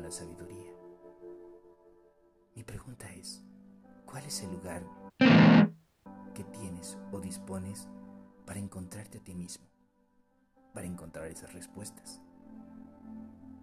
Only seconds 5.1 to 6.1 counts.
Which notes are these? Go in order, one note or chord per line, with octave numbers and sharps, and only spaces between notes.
E3 G#3 A#3 C4